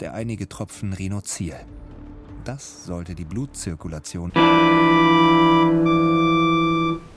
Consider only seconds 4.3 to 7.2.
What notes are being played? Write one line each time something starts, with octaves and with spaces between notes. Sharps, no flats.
E3 F3 D4 B5 D6
D6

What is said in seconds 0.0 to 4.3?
er einige Tropfen Rhinozil. Das sollte die Blutzirkulation